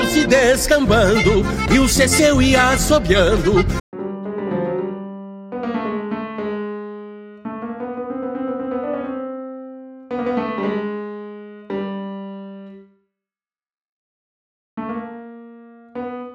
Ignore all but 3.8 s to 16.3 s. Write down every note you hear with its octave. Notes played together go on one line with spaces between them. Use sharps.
F#3
G3
G#3
G3
F#3
F3
F#3
G3
B3
A#3
A3
G#3
A3
G#3
A3
A#3
B3
B3
C4
B3
C4
B3
C4
B3
D4
C#4
C4
B3
A#3
B3
A3
G3
G#3
G3
A3
A#3
B3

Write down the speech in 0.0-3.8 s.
se descambando, e o cesseu ia assobiando,